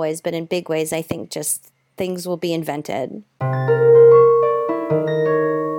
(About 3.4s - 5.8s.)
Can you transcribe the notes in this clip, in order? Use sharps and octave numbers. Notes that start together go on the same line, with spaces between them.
C3
A6
A#4
C5
C#6
D5
E4
D#3
A#6
C#5